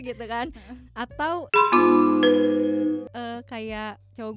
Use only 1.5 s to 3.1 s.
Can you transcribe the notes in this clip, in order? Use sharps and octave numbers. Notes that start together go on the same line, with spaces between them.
G#4 B5 C6
G#2 B3 F4 D6
B4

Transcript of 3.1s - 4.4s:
eh, kayak cowok